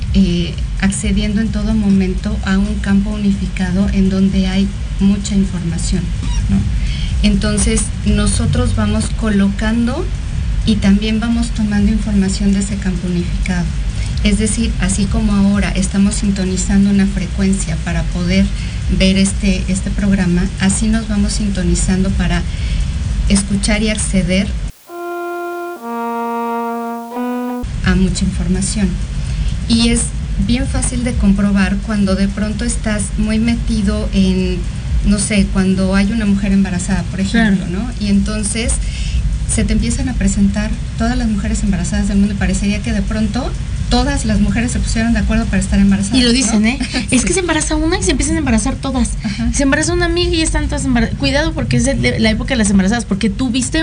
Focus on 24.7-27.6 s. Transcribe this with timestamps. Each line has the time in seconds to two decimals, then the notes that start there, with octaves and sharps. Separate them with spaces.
24.91 F4
25.81 A#3
27.12 B3